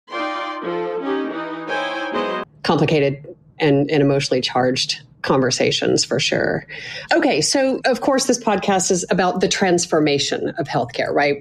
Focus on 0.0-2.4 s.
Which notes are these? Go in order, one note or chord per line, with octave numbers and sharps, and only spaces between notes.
D#4 F4 D5 G5 C6
F3 A4
C#4 D#4 G4
E3 D#4
D#4 E4 C5 C#5 G5 G#5
F#3 G#3 B3 E4 C5 D#5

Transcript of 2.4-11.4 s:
complicated and, and emotionally charged conversations for sure. Okay, so of course, this podcast is about the transformation of healthcare, right?